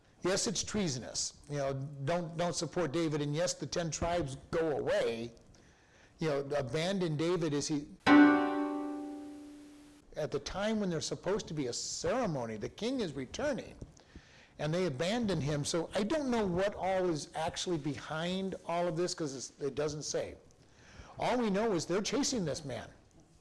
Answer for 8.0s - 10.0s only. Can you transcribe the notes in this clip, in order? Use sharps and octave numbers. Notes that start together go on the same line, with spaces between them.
C4 D4 F#4 G4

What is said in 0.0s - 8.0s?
Yes, it's treasonous. You know, don't, don't support David. And yes, the 10 tribes go away you know, abandon David is he